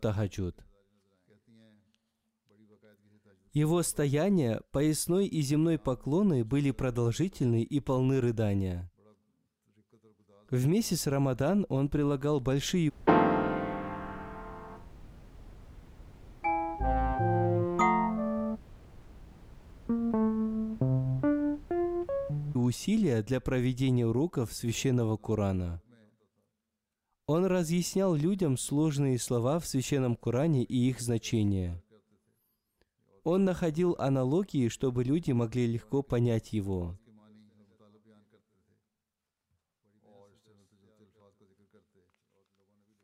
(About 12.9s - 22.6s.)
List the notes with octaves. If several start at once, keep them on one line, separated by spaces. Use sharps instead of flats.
G2 D#3 F3 A3 A#3 C4
E4 G#5
A1 C3 G4 G5
A2 F3
A3 F#5 A#5 C#6 D#6
D5
A#3
A3
C3
D4
F4
C#5
D3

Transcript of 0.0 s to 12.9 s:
Тахаджуд. Его стояние, поясной и земной поклоны были продолжительны и полны рыдания. В месяц Рамадан он прилагал большие